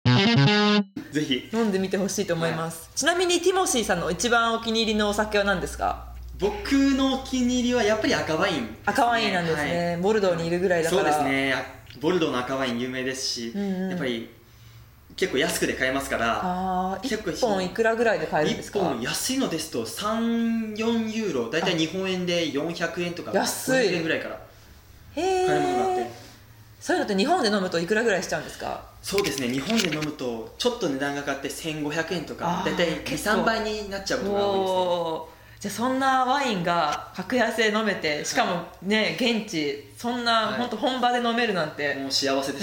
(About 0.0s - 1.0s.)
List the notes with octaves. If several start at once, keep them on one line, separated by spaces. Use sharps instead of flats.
B2
G3
A#3
C#3
G#3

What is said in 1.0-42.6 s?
ぜひ。飲んでみてほしいと思います、ちなみにティモシーさんの一番お気に入りのお酒は何ですか？僕のお気に入りはやっぱり赤ワイン。ね、赤ワインなんですね、はい。ボルドーにいるぐらいだから。そうですね。あボルドーの赤ワイン有名ですし、うんうん。やっぱり 結構安くで買えますからああ結構1本いくらぐらいで買えるんです1か本安いのですと34ユーロ大体日本円で400円とか安い。500円ぐらいから へ買えるものがあって。えそういうのって日本で飲むといくらぐらいしちゃうんですか？そうですね日本で飲むとちょっと値段がかかって1500円とか大体結構。23倍になっちゃうことが多いですね。じゃあそんなワインが格安で飲めてしかもね現地そんなはい。本当本場で飲めるなんてもう幸せです。